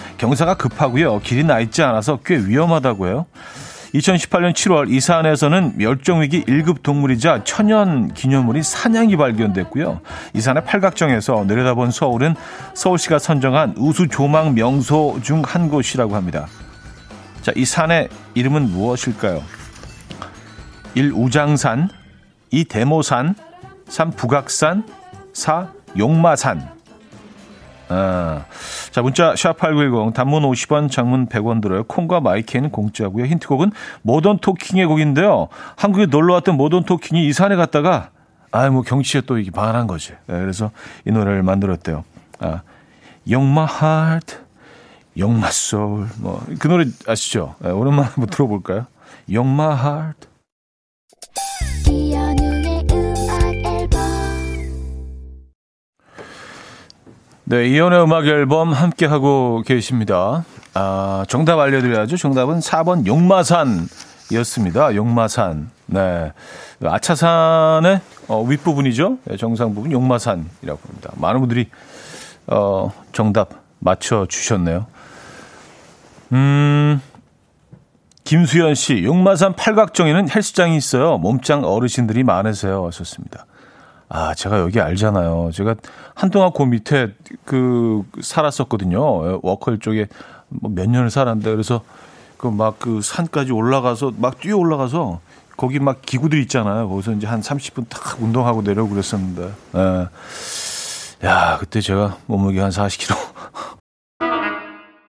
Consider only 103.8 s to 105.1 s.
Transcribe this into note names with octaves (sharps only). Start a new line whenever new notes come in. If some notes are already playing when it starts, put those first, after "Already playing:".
B3 E4
A#3
D#4
G#3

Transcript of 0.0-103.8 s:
경사가 급하고요. 길이 나 있지 않아서 꽤 위험하다고 해요. 2018년 7월 이 산에서는 멸종위기 1급 동물이자 천연 기념물인 사냥이 발견됐고요. 이 산의 팔각정에서 내려다본 서울은 서울시가 선정한 우수 조망 명소 중 한 곳이라고 합니다. 자, 이 산의 이름은 무엇일까요? 1. 우장산 2. 대모산 3. 북악산 4. 용마산 아, 자, 문자 샵8910 단문 50원, 장문 100원 들어요. 콩과 마이크는 공짜고요. 힌트곡은 모던 토킹의 곡인데요. 한국에 놀러 왔던 모던 토킹이 이 산에 갔다가 아, 뭐 경치에 또 이게 반한 거지. 네, 그래서 이 노래를 만들었대요. 아, Young My Heart, Young My Soul. 뭐그 노래 아시죠? 네, 오랜만에 한번 들어볼까요? Young My Heart. 네, 이연의 음악 앨범 함께 하고 계십니다. 아, 정답 알려드려야죠. 정답은 4번 용마산이었습니다. 용마산. 네. 아차산의 어, 윗 부분이죠. 네, 정상 부분 용마산이라고 합니다. 많은 분들이 어, 정답 맞춰 주셨네요. 음, 김수현 씨, 용마산 팔각정에는 헬스장이 있어요. 몸짱 어르신들이 많으세요. 하셨습니다. 아, 제가 여기 알잖아요. 제가 한동안 그 밑에 그 살았었거든요. 워커힐 쪽에 뭐 몇 년을 살았는데 그래서 그 막 그 산까지 올라가서 막 뛰어 올라가서 거기 막 기구들 있잖아요. 거기서 이제 한 30분 탁 운동하고 내려오고 그랬었는데. 예. 야, 그때 제가 몸무게 한 40kg.